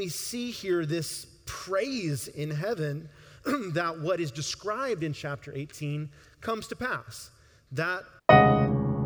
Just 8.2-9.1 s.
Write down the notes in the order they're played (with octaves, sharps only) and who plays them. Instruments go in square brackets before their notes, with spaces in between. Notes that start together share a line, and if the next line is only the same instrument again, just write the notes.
[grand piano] F1 D#2 C#3 G#3 D#5 F#5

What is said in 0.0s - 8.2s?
we see here this praise in heaven that what is described in chapter 18 comes to pass. That